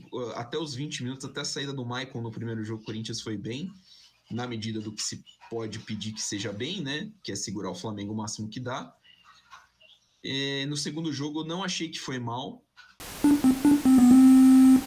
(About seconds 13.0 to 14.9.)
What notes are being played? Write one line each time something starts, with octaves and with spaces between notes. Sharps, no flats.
D4
C4
D4
C4
B3
C4